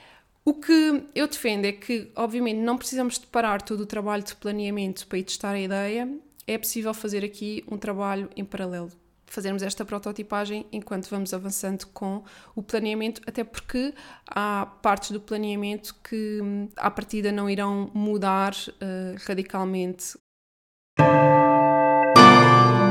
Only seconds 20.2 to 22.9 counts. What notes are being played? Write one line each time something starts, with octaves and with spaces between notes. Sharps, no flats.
D3 C5 E5 A5
B2 G3 F4 A4 A#4 F#5 D6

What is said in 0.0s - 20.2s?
O que eu defendo é que, obviamente, não precisamos de parar todo o trabalho de planeamento para ir testar a ideia, é possível fazer aqui um trabalho em paralelo. Fazermos esta prototipagem enquanto vamos avançando com o planeamento, até porque há partes do planeamento que hum, à partida não irão mudar uh, radicalmente